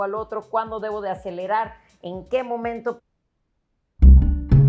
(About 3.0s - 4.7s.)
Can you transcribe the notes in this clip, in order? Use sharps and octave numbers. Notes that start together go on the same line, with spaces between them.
C2
D4
C#3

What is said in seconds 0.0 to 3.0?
al otro, cuándo debo de acelerar, en qué momento